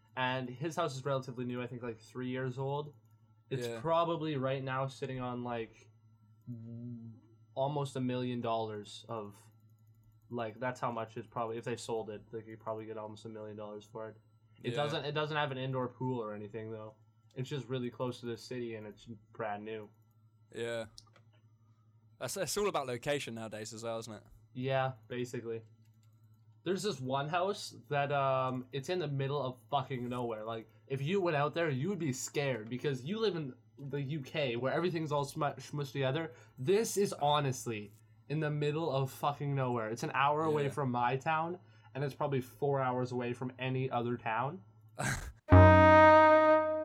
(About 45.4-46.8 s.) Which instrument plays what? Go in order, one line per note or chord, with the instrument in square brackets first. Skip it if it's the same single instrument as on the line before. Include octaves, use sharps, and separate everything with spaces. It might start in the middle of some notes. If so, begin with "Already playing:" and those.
[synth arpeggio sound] F#2 [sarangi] D#4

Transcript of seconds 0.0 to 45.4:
and his house is relatively new. I think like three years old. It's Yeah. probably right now sitting on like almost a million dollars of like that's how much it's probably if they sold it they could probably get almost a million dollars for it. It Yeah. doesn't it doesn't have an indoor pool or anything though. It's just really close to the city and it's brand new. Yeah. That's it's all about location nowadays as well, isn't it? Yeah, basically. There's this one house that um it's in the middle of fucking nowhere. Like if you went out there, you would be scared because you live in the UK where everything's all smushed together. This is honestly in the middle of fucking nowhere. It's an hour away from my town and it's probably 4 hours away from any other town.